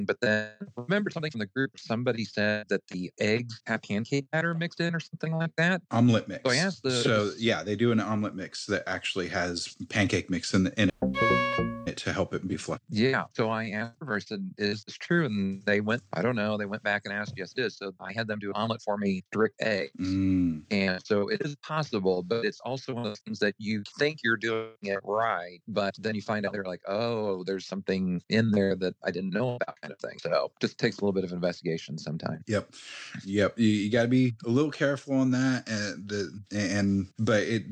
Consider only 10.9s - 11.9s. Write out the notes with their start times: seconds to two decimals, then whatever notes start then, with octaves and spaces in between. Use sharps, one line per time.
11.02 C2 C3
11.16 C#5
11.21 A#2
11.30 B1 B2
11.58 A#1 A#2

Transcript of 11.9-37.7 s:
it to help it be fluffy. Yeah. So I asked I is this true? And they went, I don't know. They went back and asked, yes, it is. So I had them do an omelet for me, direct eggs. Mm. And so it is possible, but it's also one of those things that you think you're doing it right, but then you find out they're like, oh, there's something in there that I didn't know about, kind of thing. So just takes a little bit of investigation sometimes. Yep, yep. You, you got to be a little careful on that, and the and but it